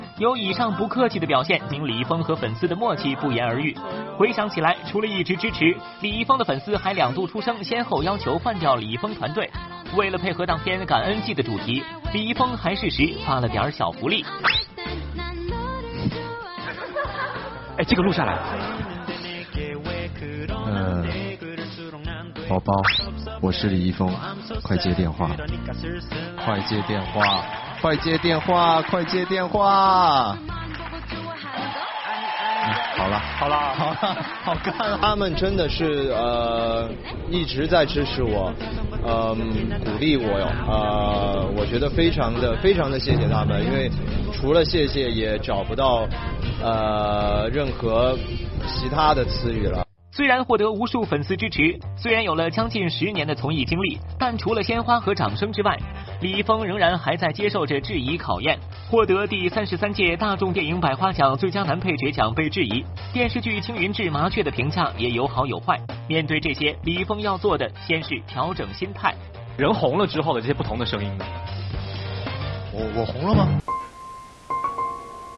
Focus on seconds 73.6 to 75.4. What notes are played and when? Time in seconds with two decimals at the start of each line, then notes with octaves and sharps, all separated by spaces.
73.68 C6
74.50 C6
74.64 C#6
74.78 C6